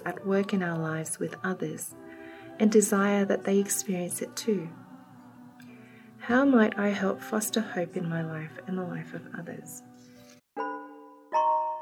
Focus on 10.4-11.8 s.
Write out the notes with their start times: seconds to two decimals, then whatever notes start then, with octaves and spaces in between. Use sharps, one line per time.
10.57 D4 A4 C5 B5
11.32 F4 D#5 A#5 C6 C#6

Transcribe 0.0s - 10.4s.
at work in our lives with others and desire that they experience it too. How might I help foster hope in my life and the life of others?